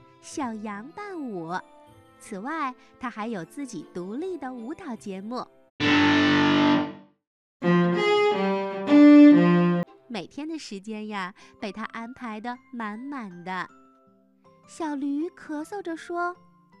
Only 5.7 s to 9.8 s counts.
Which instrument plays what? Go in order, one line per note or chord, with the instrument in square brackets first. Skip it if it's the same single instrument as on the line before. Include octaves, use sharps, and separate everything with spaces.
[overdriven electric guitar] G2 D3
[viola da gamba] F3
G#4
G3
D4
F3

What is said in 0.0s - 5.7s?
小羊伴舞。此外，他还有自己独立的舞蹈节目。